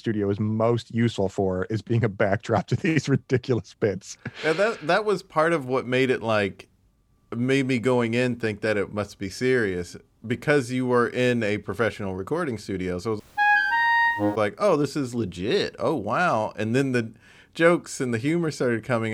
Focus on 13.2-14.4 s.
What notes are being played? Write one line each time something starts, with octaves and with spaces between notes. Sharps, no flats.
G#5
G6
A#5
G#2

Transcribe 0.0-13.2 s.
studio is most useful for is being a backdrop to these ridiculous bits that that was part of what made it like made me going in think that it must be serious because you were in a professional recording studio. So it was